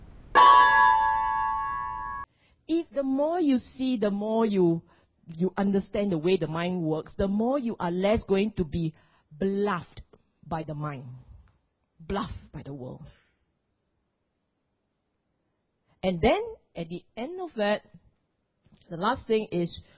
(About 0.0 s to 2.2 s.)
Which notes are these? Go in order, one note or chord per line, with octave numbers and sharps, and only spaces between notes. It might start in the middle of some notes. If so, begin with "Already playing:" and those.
C#5 A5 B5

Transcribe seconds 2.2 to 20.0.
If the more you see, the more you you understand the way the mind works, the more you are less going to be bluffed by the mind, bluffed by the world. And then at the end of that, the last thing is